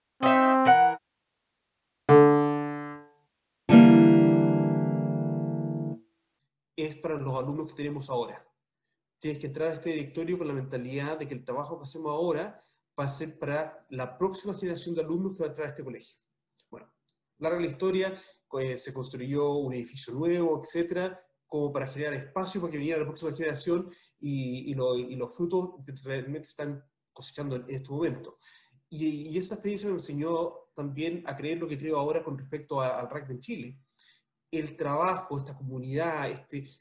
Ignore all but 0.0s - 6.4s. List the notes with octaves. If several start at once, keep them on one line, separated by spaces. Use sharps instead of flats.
C4 D#4 E5
E3 A#4 F#5
D3
D3 E3 G3 A#3